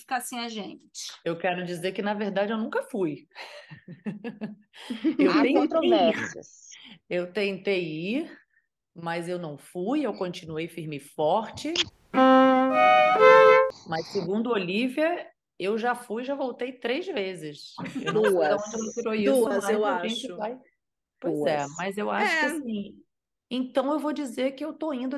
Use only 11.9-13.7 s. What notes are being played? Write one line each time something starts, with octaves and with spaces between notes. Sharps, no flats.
C4
D#5 F#5
A4 C5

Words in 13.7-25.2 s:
mas segundo Olivia, eu já fui, já voltei três vezes. Eu Duas. ela isso, Duas, eu acho. vai- Pois é, Duas. mas eu acho que É. assim, então eu vou dizer que eu tô indo